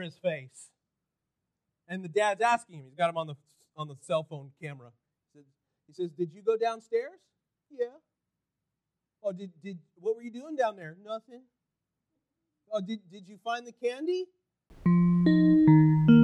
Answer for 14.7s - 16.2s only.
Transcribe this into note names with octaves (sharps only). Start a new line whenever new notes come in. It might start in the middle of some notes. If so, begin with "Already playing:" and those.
F3
D#4
D#3
A#3